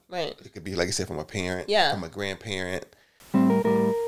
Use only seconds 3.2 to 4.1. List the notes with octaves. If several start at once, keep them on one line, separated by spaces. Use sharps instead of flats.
A2 G3 C4
A#4
A2 G3 A#4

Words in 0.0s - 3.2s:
Right. It could be, like I said, from a parent, Yeah. from a grandparent,